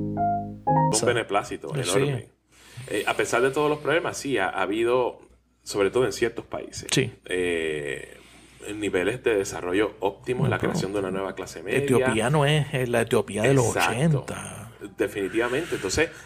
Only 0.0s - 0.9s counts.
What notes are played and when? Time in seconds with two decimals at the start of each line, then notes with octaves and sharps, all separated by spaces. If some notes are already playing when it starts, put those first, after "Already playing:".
Already playing: G#1 G#2 G#3 D#4
0.17 F5
0.67 D#3 C4 D#4 G#5
0.76 A#5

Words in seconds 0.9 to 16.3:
Es un beneplácito enorme. Eh, a pesar de todos los problemas, sí, ha, habido, sobre todo en ciertos países, sí. Eh, niveles de desarrollo óptimos, en la creación de una nueva clase media. Etiopía no es la Etiopía de los 80. Definitivamente. Entonces,